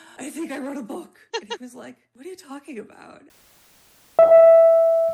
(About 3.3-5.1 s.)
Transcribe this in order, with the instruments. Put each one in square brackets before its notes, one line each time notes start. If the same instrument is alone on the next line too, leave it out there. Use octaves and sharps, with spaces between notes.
[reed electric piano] E5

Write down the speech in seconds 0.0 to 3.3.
I think I wrote a book. And he was like, What are you talking about?